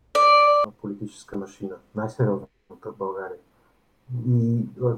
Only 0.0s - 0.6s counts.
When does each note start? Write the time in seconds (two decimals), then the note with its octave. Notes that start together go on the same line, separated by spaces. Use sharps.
0.15 D5